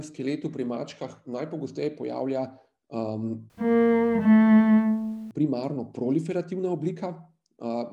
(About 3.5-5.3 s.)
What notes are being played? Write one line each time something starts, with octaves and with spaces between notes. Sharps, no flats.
A#3
A3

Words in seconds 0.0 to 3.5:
skeletu pri mačkah najpogosteje pojavlja um,